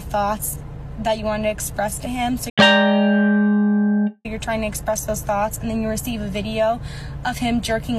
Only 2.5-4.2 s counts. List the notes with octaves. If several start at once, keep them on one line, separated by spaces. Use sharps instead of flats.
G#3 D5 G5 A#5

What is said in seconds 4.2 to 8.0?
you're trying to express those thoughts and then you receive a video of him jerking